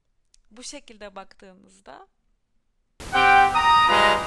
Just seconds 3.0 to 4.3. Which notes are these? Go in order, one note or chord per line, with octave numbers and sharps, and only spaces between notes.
C4 G4 F#5 G5
A#5 D#6
G3 G#3 F4 B4 D#5 A#5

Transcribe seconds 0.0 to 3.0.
bu şekilde baktığınızda